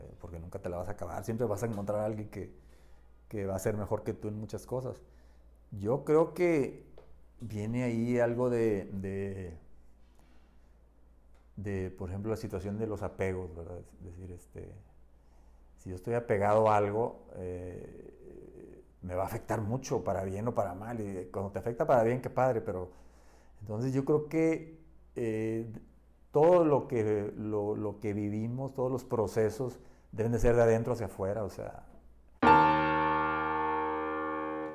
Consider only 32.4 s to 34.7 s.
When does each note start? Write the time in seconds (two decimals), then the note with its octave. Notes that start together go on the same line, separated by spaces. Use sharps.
32.42 D#2 A#4 A5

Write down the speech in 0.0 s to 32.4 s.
porque nunca te la vas a acabar, siempre vas a encontrar a alguien que, que va a ser mejor que tú en muchas cosas. Yo creo que viene ahí algo de, de, por ejemplo, la situación de los apegos, ¿verdad? Es decir, este, si yo estoy apegado a algo, eh, me va a afectar mucho, para bien o para mal. Y cuando te afecta para bien, qué padre, pero entonces yo creo que eh, todo lo que, lo, lo, que vivimos, todos los procesos, deben de ser de adentro hacia afuera, o sea,